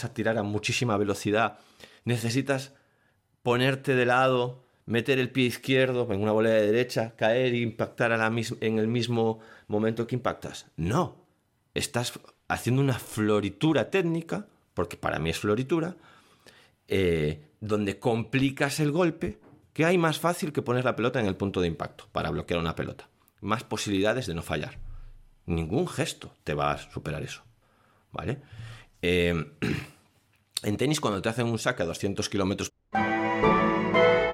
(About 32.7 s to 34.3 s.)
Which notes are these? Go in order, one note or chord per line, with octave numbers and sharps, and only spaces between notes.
A2 B4 C#5 G5
A1 F#3 A4 D6
F#4 G#4 A4 B4 E5 C6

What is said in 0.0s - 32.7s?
a tirar a muchísima velocidad, necesitas ponerte de lado, meter el pie izquierdo en una volea de derecha, caer e impactar a la en el mismo momento que impactas. No, estás haciendo una floritura técnica, porque para mí es floritura, eh, donde complicas el golpe, que hay más fácil que poner la pelota en el punto de impacto para bloquear una pelota. Más posibilidades de no fallar. Ningún gesto te va a superar eso. ¿Vale? Eh, en tenis, cuando te hacen un saque a 200 km